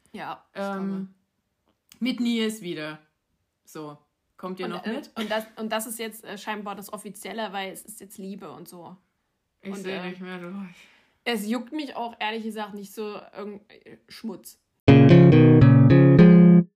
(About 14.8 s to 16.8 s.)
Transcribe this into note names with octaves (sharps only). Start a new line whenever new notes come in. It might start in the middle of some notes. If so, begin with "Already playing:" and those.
A#2 C#3
C#3 F3
B2 D#3
A#2 C#3
C#3 F3
F3 G#3